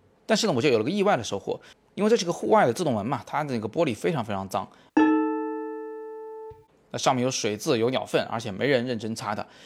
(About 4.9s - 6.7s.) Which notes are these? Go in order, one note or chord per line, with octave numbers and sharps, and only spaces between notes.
D#4 A4 A5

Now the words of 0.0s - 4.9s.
但是呢，我就有了个意外的收获，因为这是个户外的自动门嘛，它那个玻璃非常非常脏。